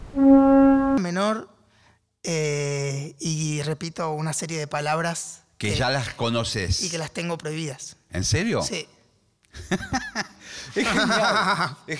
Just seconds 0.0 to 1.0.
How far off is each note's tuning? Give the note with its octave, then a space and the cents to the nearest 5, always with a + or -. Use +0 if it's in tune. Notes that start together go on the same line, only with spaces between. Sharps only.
C#4 -30